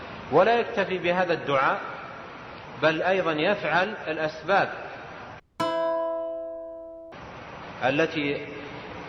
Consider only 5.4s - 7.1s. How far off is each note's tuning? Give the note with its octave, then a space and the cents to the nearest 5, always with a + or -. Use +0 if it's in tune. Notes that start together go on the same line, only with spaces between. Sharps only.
E4 +0 C5 -35